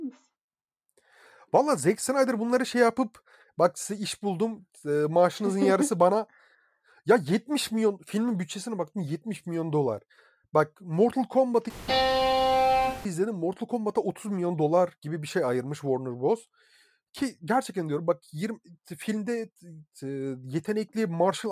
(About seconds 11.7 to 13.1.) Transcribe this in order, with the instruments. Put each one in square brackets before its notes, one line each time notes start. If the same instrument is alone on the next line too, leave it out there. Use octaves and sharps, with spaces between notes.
[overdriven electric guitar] C4